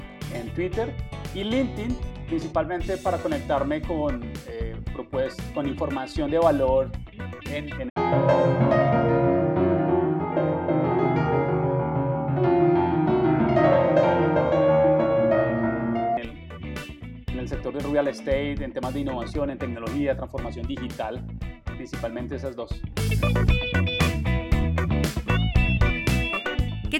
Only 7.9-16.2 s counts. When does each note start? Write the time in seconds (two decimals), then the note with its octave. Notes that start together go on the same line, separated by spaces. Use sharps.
7.96 F2 G#4
8.12 C#3 C5
8.28 F2 C5
8.45 C#3
8.60 C#2 C#5
8.71 D#5
8.76 C#3 F5
8.92 C#2 A#4
9.08 C#3 F4
9.24 F#2
9.40 D#3
9.56 F#2 F#4
9.63 F4
9.72 D#3
9.78 F4
9.88 F2 F#4
10.04 D#3
10.20 F2 G#4
10.32 A#4
10.36 D#3 C5
10.52 F2
10.68 C3 D#3 C5
10.84 F2 G#4
10.91 F#4
10.99 C3 D#3 G#4
11.16 D#2 A#4
11.32 C#3 G#4
11.48 D#2 F#4
11.63 C#3
11.79 D#2
11.95 C#3
12.12 D#2
12.28 C#3
12.36 F#4
12.44 F2 F4
12.60 D#3
12.75 F2
12.91 D#3
13.07 C#2 F#4
13.24 C3 D#3
13.40 C#2
13.49 F5
13.56 C3 D#3 D#5
13.64 C#5
13.71 F2 C5
13.88 D#3
13.97 C5
14.03 F2 A#4
14.19 D#3
14.36 D#2 C5
14.52 D#3 C#5
14.68 D#2
14.84 D#3
14.99 C2 C#5
15.15 A#2
15.31 C2 D#5
15.47 A#2
15.63 C2
15.80 A#2
15.95 F5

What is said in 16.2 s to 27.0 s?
el sector de real estate, en temas de innovación, en tecnología, transformación digital, principalmente esas dos. ¿Qué